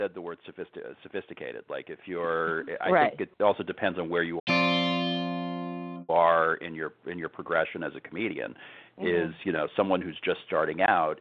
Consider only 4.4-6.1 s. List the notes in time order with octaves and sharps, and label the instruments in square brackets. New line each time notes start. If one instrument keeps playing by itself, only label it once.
[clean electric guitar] F3 C4 D5 [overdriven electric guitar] F4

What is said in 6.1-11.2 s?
are in your in your progression as a comedian. Mhm. Is you know someone who's just starting out